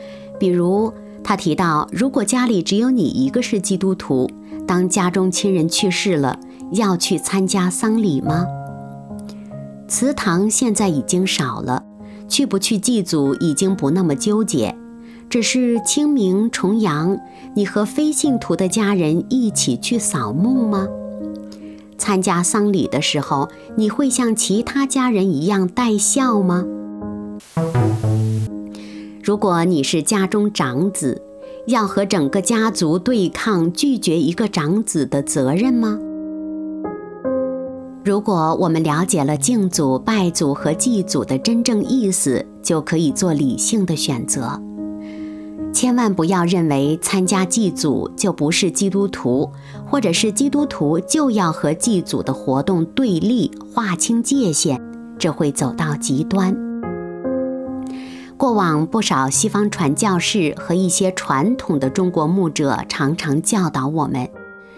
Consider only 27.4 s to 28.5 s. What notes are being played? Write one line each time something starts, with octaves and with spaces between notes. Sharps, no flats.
E3
B2
A2
A2